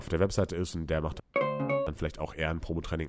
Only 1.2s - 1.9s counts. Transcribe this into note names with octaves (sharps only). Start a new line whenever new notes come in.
C#5
D2 C5
C#3
C#5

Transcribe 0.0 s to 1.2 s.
auf der Webseite ist und der macht